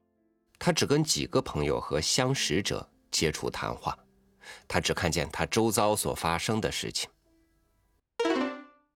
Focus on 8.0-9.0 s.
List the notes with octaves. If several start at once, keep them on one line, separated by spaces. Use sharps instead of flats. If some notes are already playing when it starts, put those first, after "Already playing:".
A#4
E4
F#4
C4
D4